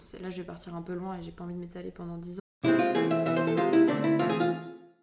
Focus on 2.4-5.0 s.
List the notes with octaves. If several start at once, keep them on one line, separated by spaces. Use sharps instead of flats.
C3 G#3 C4 E4
F4
E3 A3 C4 G#4
E5
E3 B3 E5
C5
A4
C3 G#3 C4 F4
E4
D3 A3 C4 D4
E4
E3 A3 C4 F4
G#4
F4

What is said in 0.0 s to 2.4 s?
Là, je vais partir un peu loin et j'ai pas envie de m'étaler pendant 10